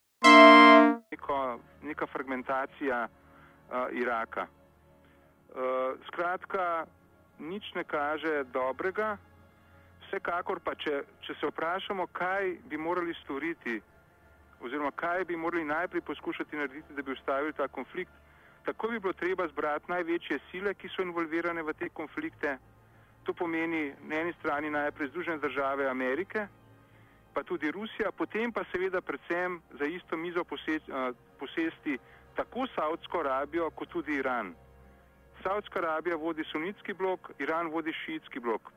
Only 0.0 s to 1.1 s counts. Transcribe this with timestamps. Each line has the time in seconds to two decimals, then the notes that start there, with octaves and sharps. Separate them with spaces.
0.24 A#3 D4 E5 C6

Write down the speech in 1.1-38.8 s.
neko, neka fragmentacija uh, Iraka. Uh, skratka, nič ne kaže dobrega, vsekakor pa, če, če se vprašamo, kaj bi morali storiti, oziroma kaj bi morali najprej poskušati narediti, da bi ustavili ta konflikt, tako bi bilo treba zbrati največje sile, ki so involvirane v te konflikte. To pomeni na eni strani najprej Združene države Amerike, pa tudi Rusija, potem pa seveda predvsem za isto mizo posesti tako Saudsko Arabijo, kot tudi Iran. Saudska Arabija vodi sunitski blok, Iran vodi šiitski blok.